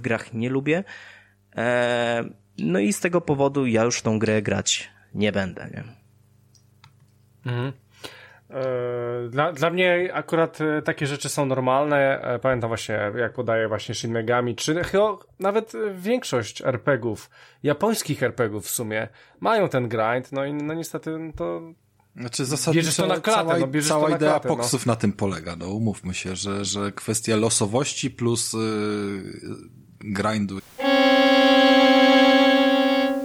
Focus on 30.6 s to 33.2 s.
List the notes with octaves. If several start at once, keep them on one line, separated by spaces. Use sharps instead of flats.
C4 C#4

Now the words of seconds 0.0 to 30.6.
grach nie lubię. Eee, no i z tego powodu ja już tą grę grać nie będę, nie? Mhm. E, dla, dla mnie akurat e, takie rzeczy są normalne. E, pamiętam właśnie, jak podaję właśnie Shin Megami, czy chyba nawet większość RPGów, japońskich RPGów w sumie, mają ten grind, no i no niestety to znaczy zasadniczo bierzesz to na klatę, cała, no bierzesz cała to na idea klatę, poksów no. na tym polega, no umówmy się, że, że kwestia losowości plus yy, grindu